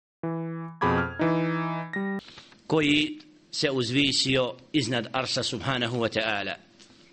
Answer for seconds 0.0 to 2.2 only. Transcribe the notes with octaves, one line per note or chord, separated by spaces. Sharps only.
E3
F2 B2 G#4 B5 D6 G#6
F6
E3 D#4
G3 A#6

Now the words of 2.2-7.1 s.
koji se uzvisio iznad arša subhanahu wa ta'ala.